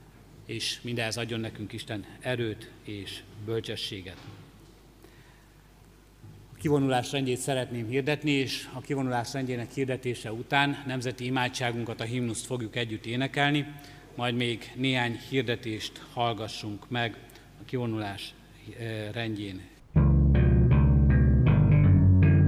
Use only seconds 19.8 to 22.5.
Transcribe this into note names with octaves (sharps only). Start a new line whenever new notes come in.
C#2 E3
B2 F3
C#2 D#3
B2
G1 D#3
D3
F#2
D3 E3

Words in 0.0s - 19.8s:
és mindez adjon nekünk Isten erőt és bölcsességet. A kivonulás rendjét szeretném hirdetni, és a kivonulás rendjének hirdetése után nemzeti imádságunkat, a himnuszt fogjuk együtt énekelni majd még néhány hirdetést hallgassunk meg a kivonulás eh, rendjén